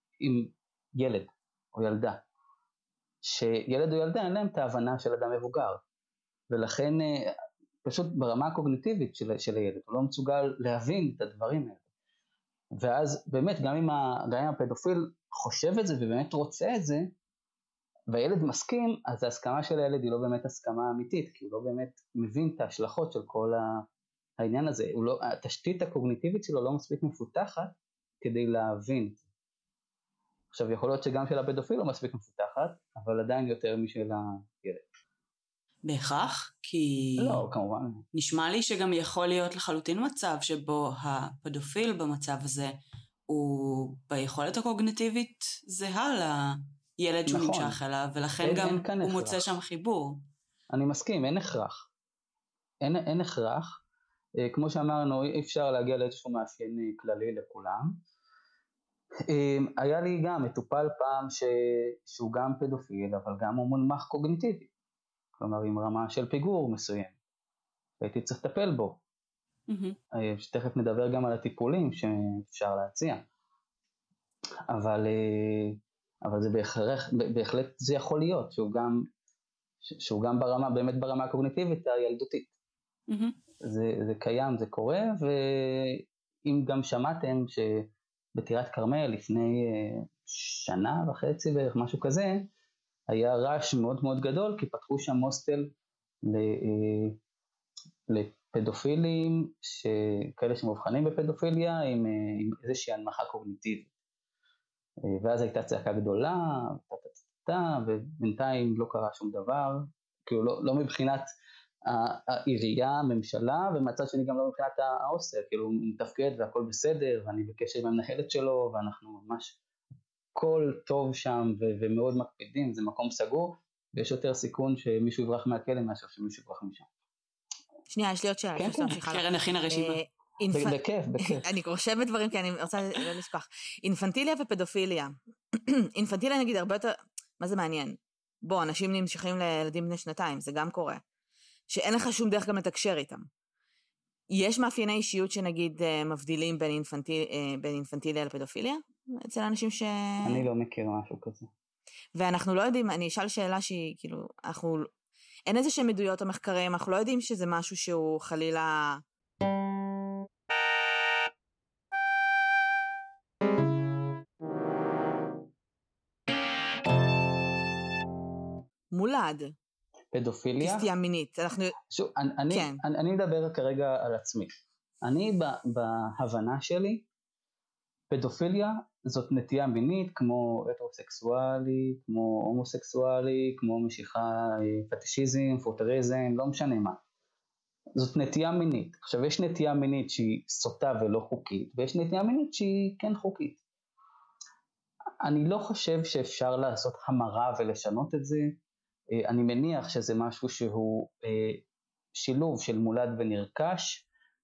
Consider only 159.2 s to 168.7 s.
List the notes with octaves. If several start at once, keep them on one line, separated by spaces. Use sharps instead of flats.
G3
A#4 D#5 F#5 G5 A5 A#5
G5
G3 G#3 C4
C#3 E4
C3 D#3 E3 F#3 A#3 G4
A#3 C#4 G4
F2 C3 A5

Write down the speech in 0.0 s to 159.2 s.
עם ילד או ילדה. שילד או ילדה אין להם את ההבנה של אדם מבוגר, ולכן אה, פשוט ברמה הקוגניטיבית של, של הילד, הוא לא מסוגל להבין את הדברים האלה. ואז באמת גם אם, ה, גם אם הפדופיל חושב את זה ובאמת רוצה את זה, והילד מסכים, אז ההסכמה של הילד היא לא באמת הסכמה אמיתית, כי הוא לא באמת מבין את ההשלכות של כל העניין הזה, לא, התשתית הקוגניטיבית שלו לא מספיק מפותחת כדי להבין. עכשיו יכול להיות שגם של הפדופיל לא מספיק מפותחת, אבל עדיין יותר משל הילד. בהכרח? כי... לא, כמובן. נשמע לי שגם יכול להיות לחלוטין מצב שבו הפדופיל במצב הזה הוא ביכולת הקוגנטיבית זהה לילד שהוא נכון. נמשך אליו, ולכן אין, גם אין הוא הכרח. מוצא שם חיבור. אני מסכים, אין הכרח. אין, אין הכרח. אה, כמו שאמרנו, אי אפשר להגיע לאיזשהו מאפיין כללי לכולם. אה, היה לי גם מטופל פעם ש... שהוא גם פדופיל, אבל גם הוא מונמך קוגניטיבי. כלומר עם רמה של פיגור מסוים, והייתי צריך לטפל בו. Mm-hmm. שתכף נדבר גם על הטיפולים שאפשר להציע. אבל, אה, אבל זה בהכרח, בהחלט זה יכול להיות, שהוא גם, שהוא גם ברמה, באמת ברמה הקוגניטיבית הילדותית. Mm-hmm. זה, זה קיים, זה קורה, ואם גם שמעתם שבטירת כרמל לפני אה, שנה וחצי בערך, משהו כזה, היה רעש מאוד מאוד גדול, כי פתחו שם הוסטל אה, לפדופילים, כאלה שמאובחנים בפדופיליה עם, אה, עם איזושהי הנמכה קוגניטיבית. אה, ואז הייתה צעקה גדולה, ובינתיים לא קרה שום דבר, כאילו לא, לא מבחינת העירייה, הממשלה, ומצד שני גם לא מבחינת ההוסטל, כאילו הוא מתפקד והכל בסדר, ואני בקשר עם המנהלת שלו, ואנחנו ממש הכל טוב שם ו- ומאוד מקפידים, זה מקום סגור, ויש יותר סיכון שמישהו יברח מהכלא מאשר שמישהו יברח משם. שנייה, יש לי עוד שאלה. כן, כן, קרן הכינה רשימה. אה, בכיף, בכיף. אני רושמת דברים כי אני רוצה לא לשכוח. אינפנטיליה ופדופיליה. אינפנטיליה נגיד הרבה יותר, מה זה מעניין? בוא, אנשים נמשכים לילדים בני שנתיים, זה גם קורה. שאין לך שום דרך גם לתקשר איתם. יש מאפייני אישיות שנגיד אה, מבדילים בין, אינפנטיל, אה, בין אינפנטיליה לפדופיליה? אצל אנשים ש... אני לא מכיר משהו כזה. ואנחנו לא יודעים, אני אשאל שאלה שהיא, כאילו, אנחנו... אין איזה שהם עדויות או מחקרים, אנחנו לא יודעים שזה משהו שהוא חלילה